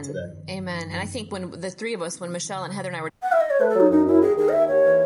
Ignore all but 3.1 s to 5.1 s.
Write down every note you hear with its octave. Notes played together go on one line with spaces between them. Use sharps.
F#5
E5
D#5
C#5
A3 B4
A4
F#3 D#4
F#2 D#4
F#2 E4
D#2 G#4
D#3 G#4
D#5
D#2 E5
D#2 C#5
E3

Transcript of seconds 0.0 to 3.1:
Today. Amen. And I think when the three of us, when Michelle and Heather and I were